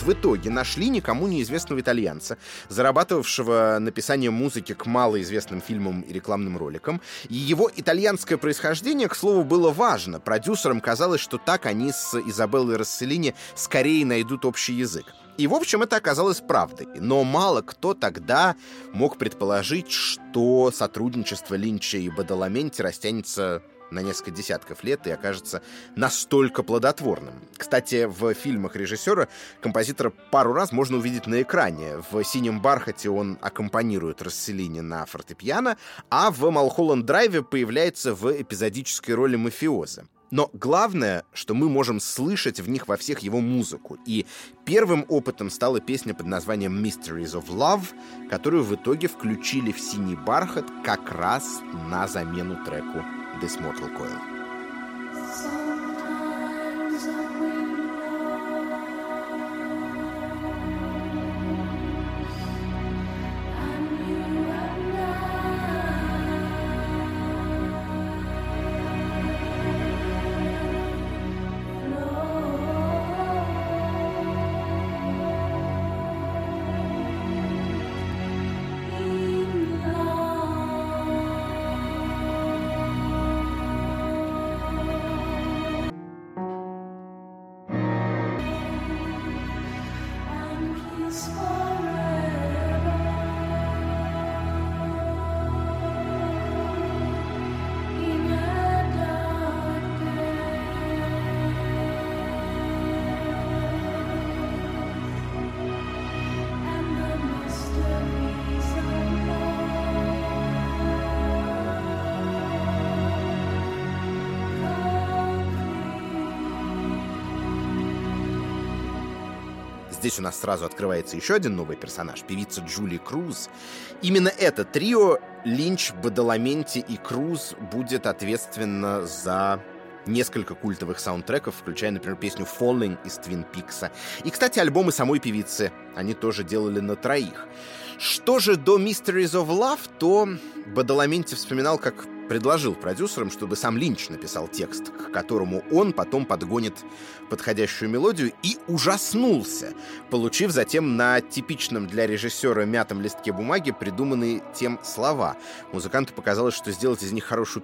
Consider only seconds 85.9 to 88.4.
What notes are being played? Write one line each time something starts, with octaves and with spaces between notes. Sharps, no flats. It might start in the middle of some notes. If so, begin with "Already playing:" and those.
Already playing: D#3 F3
F#3
A#2 F#3 C4 D#4